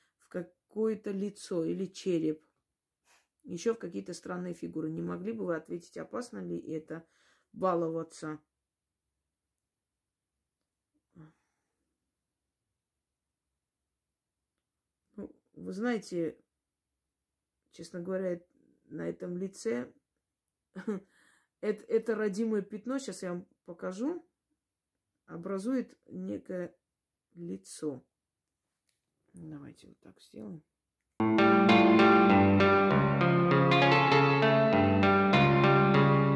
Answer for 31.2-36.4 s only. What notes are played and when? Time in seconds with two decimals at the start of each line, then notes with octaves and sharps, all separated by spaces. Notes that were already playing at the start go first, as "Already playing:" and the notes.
Already playing: A2
31.38 G3
31.69 A2 F4
31.99 G3
32.30 G2
32.60 G3
32.91 C#2
33.21 F3
33.51 C#3
33.71 F4
33.82 C#4
33.92 A4
34.12 C#3 A4
34.42 A3
34.73 G2
35.03 G3
35.33 C#2 F4
35.64 G3
35.94 C#3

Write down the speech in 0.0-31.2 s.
в какое-то лицо или череп. Еще в какие-то странные фигуры. Не могли бы вы ответить, опасно ли это баловаться? Вы знаете, честно говоря, на этом лице это, это родимое пятно, сейчас я вам покажу, образует некое лицо. Давайте вот так сделаем.